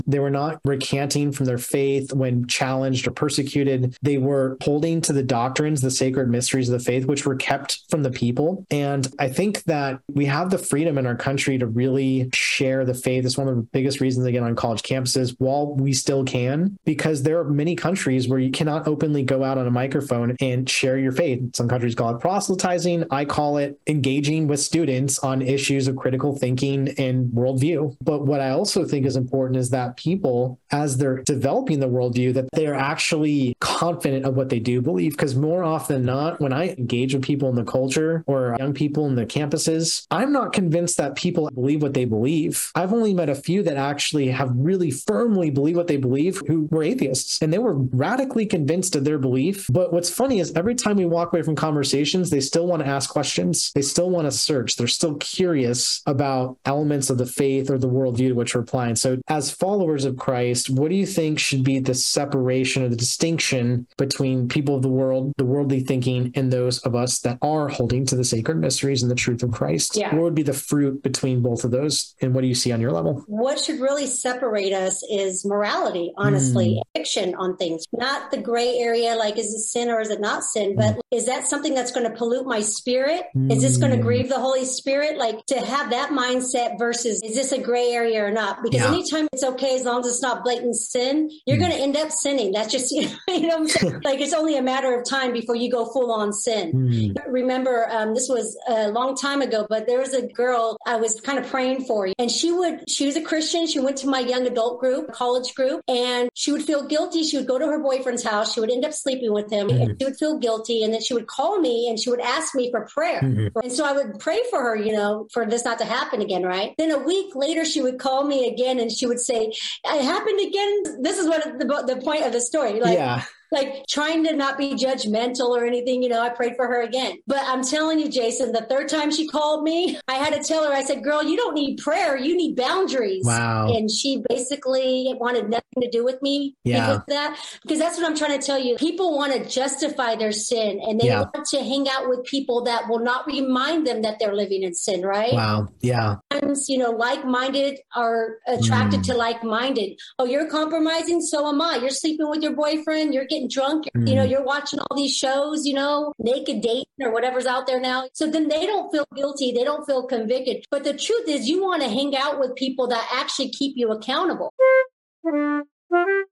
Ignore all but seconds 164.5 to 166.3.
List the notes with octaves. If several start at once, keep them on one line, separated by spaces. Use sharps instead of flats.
C5
E4
D4
F4
G4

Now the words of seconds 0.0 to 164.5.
They were not recanting from their faith when challenged or persecuted. They were holding to the doctrines, the sacred mysteries of the faith, which were kept from the people. And I think that we have the freedom in our country to really share the faith. It's one of the biggest reasons get on college campuses while we still can, because there are many countries where you cannot openly go out on a microphone and share your faith. Some countries call it proselytizing. I call it engaging with students on issues of critical thinking and worldview. But what I also think is important is that people, as they're developing the worldview, that they are actually confident of what they do believe. Because more often than not, when I engage with people in the culture or young people in the campuses, I'm not convinced that people believe what they believe. I've only met a few that actually have really firmly believe what they believe who were atheists and they were radically convinced of their belief. But what's funny is every time we walk away from conversations, they still want to ask questions. They still want to search. They're still curious about elements of the faith or the worldview to which we're applying. So, as followers of Christ, what do you think should be the separation or the distinction between people of the world, the worldly thinking, and those of us that are holding to the sacred mysteries and the truth of Christ? Yeah. What would be the fruit between both of those? And what do you see on your level? What should really separate us is morality, honestly, mm. fiction on things, not the gray area like is it sin or is it not sin, but mm. is that something that's going to pollute my spirit? Mm. Is this going to mm. grieve the Holy Spirit? Like to have that mindset versus is this a gray area or not? Because yeah. anytime it's okay as long as it's not blatant sin, you're mm. going to end up sinning. That's just, you know, you know what I'm saying? like it's only a matter of time before you go full on sin. Mm. Remember, um, this was a long time ago, but there was a girl I was kind of praying for, and she would, she was a Christian. She went to my young adult group, college group, and she would feel guilty. She would go to her boyfriend's house. She would end up sleeping with him, mm. and she would feel guilty, and then she would call me and she would ask me for prayer. Mm-hmm. And so I would pray for her, you know, for this not to happen again, right? Then a week later, she would call me again and she would say, It happened again. This is what the, the point of the story. Like, yeah like trying to not be judgmental or anything. You know, I prayed for her again. But I'm telling you, Jason, the third time she called me, I had to tell her, I said, girl, you don't need prayer. You need boundaries. Wow. And she basically wanted nothing to do with me yeah. because of that. Because that's what I'm trying to tell you. People want to justify their sin and they yeah. want to hang out with people that will not remind them that they're living in sin, right? Wow. Yeah. Sometimes, you know, like minded are attracted mm. to like minded. Oh, you're compromising. So am I. You're sleeping with your boyfriend. You're getting getting drunk. Mm. You know, you're watching all these shows, you know, naked dating or whatever's out there now. So then they don't feel guilty. They don't feel convicted. But the truth is you want to hang out with people that actually keep you accountable.